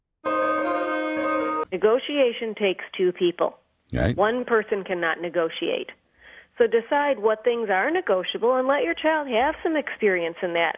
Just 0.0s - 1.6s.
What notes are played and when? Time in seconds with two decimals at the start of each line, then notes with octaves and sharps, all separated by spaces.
0.25 D#4 C5
0.42 C#5
0.58 C5
0.64 F4
0.74 D#4
1.17 C#5
1.23 C5
1.40 A#4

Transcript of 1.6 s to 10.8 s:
Negotiation takes two people. Right? One person cannot negotiate. So decide what things are negotiable and let your child have some experience in that.